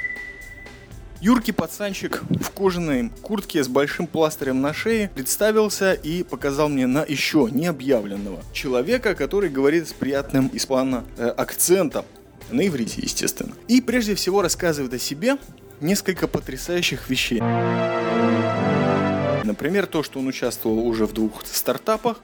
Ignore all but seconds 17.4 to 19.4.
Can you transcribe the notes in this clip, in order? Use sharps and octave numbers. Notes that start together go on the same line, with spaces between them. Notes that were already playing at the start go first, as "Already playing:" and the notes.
Already playing: A#2 F3 A#3
E5
A2 F3 A#3 E5
G2 D3 G3 B3
C#3 D5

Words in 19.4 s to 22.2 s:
Например, то, что он участвовал уже в двух стартапах.